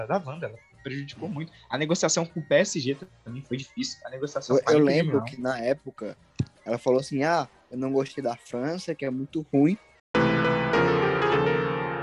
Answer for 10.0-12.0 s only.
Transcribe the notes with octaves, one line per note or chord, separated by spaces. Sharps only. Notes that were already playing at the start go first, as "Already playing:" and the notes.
C#2 C3 E3 A3 B4
B4
E2 C#3 F3 A#4
A4
G4
G#4
D#2 C#3 F3 A4
A#4